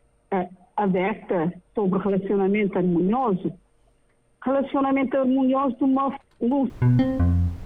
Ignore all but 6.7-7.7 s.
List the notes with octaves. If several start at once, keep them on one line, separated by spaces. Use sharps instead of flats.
B2
C4
F2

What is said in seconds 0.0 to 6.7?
uh, aberta sobre relacionamento harmonioso, relacionamento harmonioso numa, num